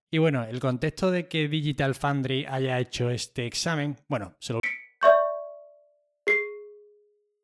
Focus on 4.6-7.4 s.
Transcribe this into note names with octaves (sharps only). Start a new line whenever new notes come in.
B6 C#7 D7
D5 E5 C#6 G6
G#4 C7